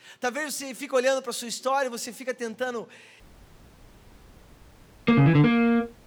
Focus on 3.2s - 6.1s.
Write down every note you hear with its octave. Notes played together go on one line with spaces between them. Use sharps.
A#3
C#3
E3
D3
A#3